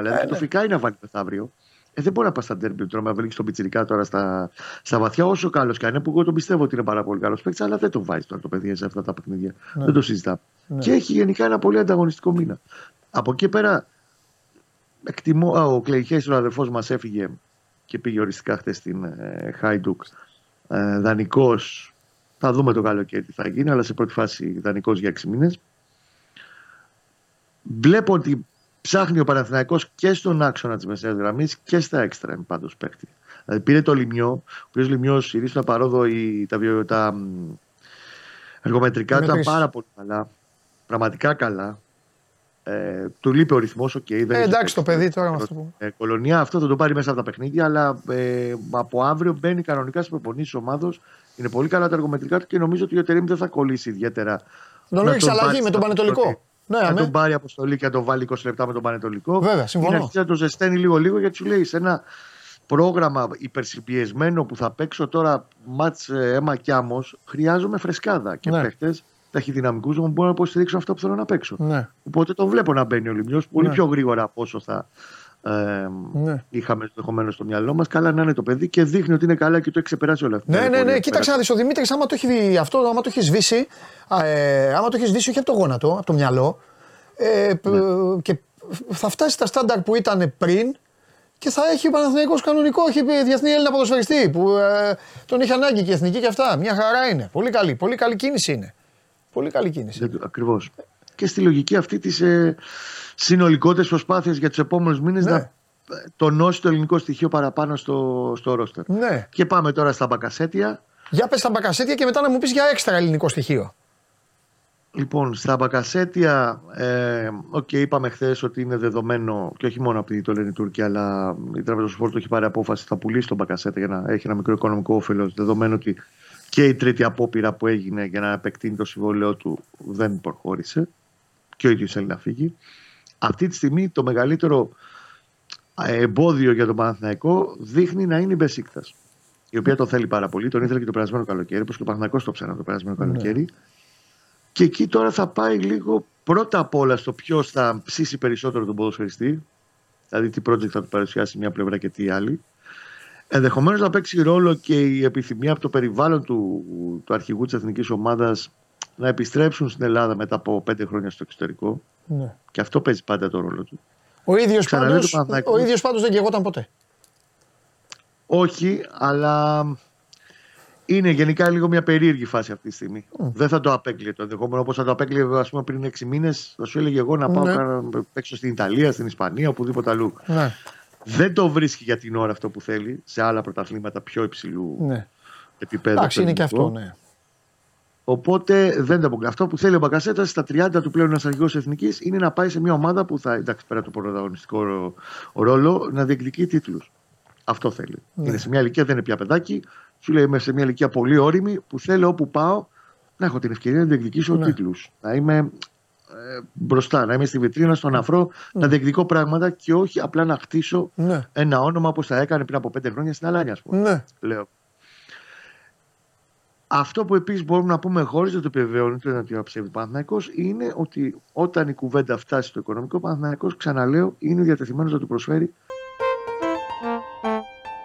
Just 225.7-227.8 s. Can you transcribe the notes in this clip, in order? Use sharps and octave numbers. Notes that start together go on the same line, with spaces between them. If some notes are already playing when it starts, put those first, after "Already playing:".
Already playing: C5
A#4 C5
A#4
E4 C5
A5
A#5
A#3 A5
A3 G5
A5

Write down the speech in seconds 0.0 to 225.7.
Δηλαδή, Ε, και το ναι. φυκάει να βάλει μεθαύριο. Ε, δεν μπορεί να πας στα ντέρμπι τώρα να βρει τον Πιτσυρικά τώρα στα, στα βαθιά, όσο καλός και αν είναι, που εγώ τον πιστεύω ότι είναι πάρα πολύ καλός παίκτης, αλλά δεν τον βάζει τώρα το παιδί σε αυτά τα παιχνίδια. Δεν το συζητάμε. Και έχει γενικά ένα πολύ ανταγωνιστικό μήνα. Από εκεί πέρα, εκτιμώ. Α, ο Κλεϊχέη, ο αδερφός μας, έφυγε και πήγε οριστικά χθες στην ε, Χάιντουκ. Ε, Δανεικός. Θα δούμε το καλοκαίρι τι θα γίνει, αλλά σε πρώτη φάση δανεικός για 6 μήνες. Βλέπω ότι ψάχνει ο Παναθηναϊκός και στον άξονα της μεσαίας γραμμής και στα έξτρα πάντως παίκτη. Δηλαδή πήρε το Λιμιό, ο οποίος Λιμιός ηρίστο παρόδο η, τα, βιο- τα μ, εργομετρικά του ήταν Μετρήσεις. πάρα πολύ καλά. Πραγματικά καλά. Ε, του λείπει ο ρυθμός, οκ. δεν Ε, έχει εντάξει το παίξει. παιδί τώρα με αυτό που. Ε, κολονία, αυτό θα το πάρει μέσα από τα παιχνίδια, αλλά ε, από αύριο μπαίνει κανονικά στις προπονήσεις ομάδος. Είναι πολύ καλά τα εργομετρικά του και νομίζω ότι ο Τερήμ δεν θα κολλήσει ιδιαίτερα. Τον να ρίξει τον αλλαγή πάρει με τον στα Πανετολικό. πρώτη. Ναι, να αμέ. τον πάρει αποστολή και να τον βάλει 20 λεπτά με τον Πανετολικό. Βέβαια, συμφωνώ. Είναι αρχίσει να τον ζεσταίνει λίγο-λίγο γιατί σου λέει σε ένα πρόγραμμα υπερσυμπιεσμένο που θα παίξω τώρα μάτς ε, αίμα κι άμμος, χρειάζομαι φρεσκάδα και Ναι. ναι. παίχτες ταχυδυναμικούς που μπορούν να υποστηρίξουν αυτό που θέλω να παίξω. Ναι. Οπότε τον βλέπω να μπαίνει ο Λιμιός πολύ Ναι. πιο γρήγορα από όσο θα ε, Ναι. είχαμε ενδεχομένως στο μυαλό μας. Καλά να είναι το παιδί και δείχνει ότι είναι καλά και το έχει ξεπεράσει όλα αυτά. Ναι, ναι, ναι. Κοίταξε να δεις. Ο Δημήτρης, άμα το έχει δει αυτό, άμα το έχεις σβήσει, α, ε, άμα το έχεις σβήσει, όχι από το γόνατο, από το μυαλό, ε, π- Ναι. και θα φτάσει στα στάνταρ που ήταν πριν και θα έχει ο Παναθηναϊκός κανονικό, όχι διεθνή Έλληνα ποδοσφαιριστή που ε, τον είχε ανάγκη και η εθνική και αυτά. Μια χαρά είναι. Πολύ καλή, πολύ καλή κίνηση είναι. Πολύ καλή κίνηση. Ακριβώς. Και στη λογική αυτή της ε, συνολικότερη προσπάθειας για τους επόμενους μήνες Ναι. να ε, τονώσει το ελληνικό στοιχείο παραπάνω στο, στο ρόστερ. Ναι. Και πάμε τώρα στα του Μπακασέτα. Για πες τα Μπακασέτα και μετά να μου πεις για έξτρα ελληνικό στοιχείο. Λοιπόν, στα του Μπακασέτα, ε, οκ, είπαμε χθες ότι είναι δεδομένο και όχι μόνο επειδή το λένε οι Τούρκοι, αλλά η Τραμπζονσπόρ το έχει πάρει απόφαση, θα πουλήσει τον Μπακασέτα για να έχει ένα μικρό οικονομικό όφελος. Δεδομένου ότι και η τρίτη απόπειρα που έγινε για να επεκτείνει το συμβόλαιό του δεν προχώρησε και ο ίδιος θέλει να φύγει. Αυτή τη στιγμή το μεγαλύτερο ε, εμπόδιο για τον Παναθηναϊκό δείχνει να είναι η Μπεσίκτας. Η οποία τον θέλει πάρα πολύ, τον ήθελε και το περασμένο καλοκαίρι, όπως και ο Παναθηναϊκός το ψάχνει το περασμένο καλοκαίρι. Και εκεί τώρα θα πάει λίγο πρώτα απ' όλα στο ποιος θα ψήσει περισσότερο τον ποδοσφαιριστή. Δηλαδή τι project θα του παρουσιάσει μια πλευρά και τι άλλη. Ενδεχομένως να παίξει ρόλο και η επιθυμία από το περιβάλλον του, του αρχηγού της εθνικής ομάδας να επιστρέψουν στην Ελλάδα μετά από πέντε χρόνια στο εξωτερικό. Ναι. Και αυτό παίζει πάντα το ρόλο του. Ο ίδιος Ξαναλέω πάντως, το Παναθηναϊκό. ο ίδιος πάντως δεν γεγόταν ποτέ. Όχι, αλλά είναι γενικά λίγο μια περίεργη φάση αυτή τη στιγμή. Δεν θα το απέκλειε το ενδεχόμενο όπως θα το απέκλειε ας πούμε, πριν 6 μήνες. Θα σου έλεγε εγώ να πάω Ναι. να παίξω στην Ιταλία, στην Ισπανία, οπουδήποτε αλλού. Ναι. Δεν το βρίσκει για την ώρα αυτό που θέλει σε άλλα πρωταθλήματα πιο υψηλού ναι. επίπεδου. Εντάξει, είναι και ελληνικό. αυτό, ναι. Οπότε δεν το αποκλείω. Αυτό που θέλει ο Μπακασέτα στα 30 του πλέον ένας αρχηγός εθνικής είναι να πάει σε μια ομάδα που θα, εντάξει, πέρα από το πρωταγωνιστικό ρο- ρόλο, να διεκδικεί τίτλους. Αυτό θέλει. Ναι. Είναι σε μια ηλικία, δεν είναι πια παιδάκι. Σου λέει είμαι σε μια ηλικία πολύ όρημη που θέλω όπου πάω να έχω την ευκαιρία να διεκδικήσω Ναι. τίτλους. Να είμαι ε, μπροστά, να είμαι στη βιτρίνα, στον αφρό, να διεκδικώ πράγματα και όχι απλά να χτίσω Ναι. ένα όνομα όπως θα έκανε πριν από πέντε χρόνια στην Αλάνια, ας πούμε. Ναι. Λέω. Αυτό που επίσης μπορούμε να πούμε χωρίς να το επιβεβαιώνει το ότι ψεύδι Παναθυναϊκό είναι ότι όταν η κουβέντα φτάσει στο οικονομικό, ο Παναθυναϊκό, ξαναλέω, είναι διατεθειμένος να του προσφέρει